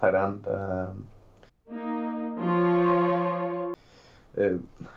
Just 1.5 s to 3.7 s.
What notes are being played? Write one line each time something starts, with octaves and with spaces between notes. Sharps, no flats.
A#3 D#4
F3 F4 C#5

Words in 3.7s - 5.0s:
eh, eh,